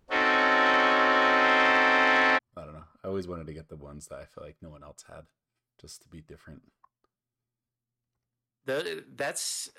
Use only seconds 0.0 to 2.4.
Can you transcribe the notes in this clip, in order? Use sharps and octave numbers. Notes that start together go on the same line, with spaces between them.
C4 C#4 D#4 F#4 A4